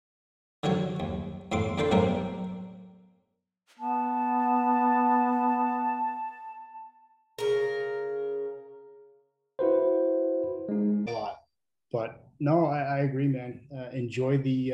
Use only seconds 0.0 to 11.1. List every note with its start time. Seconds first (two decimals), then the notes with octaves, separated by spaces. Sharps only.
0.63 D3 D#3 F#3 F#4 C#5
1.00 D#2
1.52 E2 A2 C6 D6
1.78 E2 D4 A4 G5 C6
1.91 B1 A2 C3 D4 A#4
3.80 B3 A5
7.38 C#3 A#4
9.59 E4 F#4 B4 C5
10.69 G#3 D#4